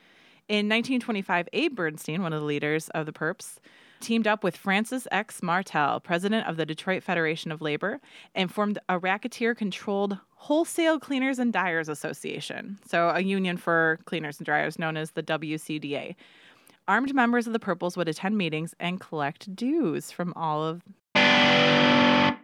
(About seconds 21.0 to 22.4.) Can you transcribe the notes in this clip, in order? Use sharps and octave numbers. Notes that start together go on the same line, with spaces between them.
B3 D4